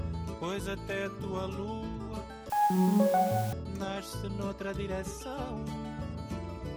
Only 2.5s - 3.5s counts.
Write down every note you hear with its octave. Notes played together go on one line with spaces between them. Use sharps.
G#5
F#3
G#3
C#5
F#5
A2